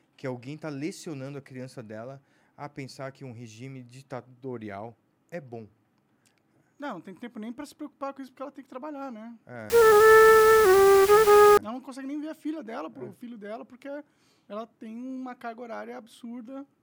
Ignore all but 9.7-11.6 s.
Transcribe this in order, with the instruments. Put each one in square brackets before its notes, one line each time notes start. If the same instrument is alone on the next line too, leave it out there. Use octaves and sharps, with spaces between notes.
[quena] A#4
A4
G#4
A4
F#4
G4
G#4
A4
G#4